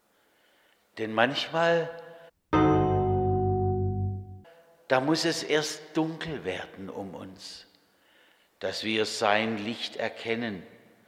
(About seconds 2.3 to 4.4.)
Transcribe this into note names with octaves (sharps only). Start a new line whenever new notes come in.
G1 F#2 D#4 F#4 A4 C5 F#5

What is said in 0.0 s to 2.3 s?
Denn manchmal,